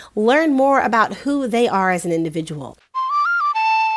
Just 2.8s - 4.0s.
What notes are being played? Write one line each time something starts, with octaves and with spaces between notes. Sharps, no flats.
C6
D6
F6
D6
A5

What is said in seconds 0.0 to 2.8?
learn more about who they are as an individual.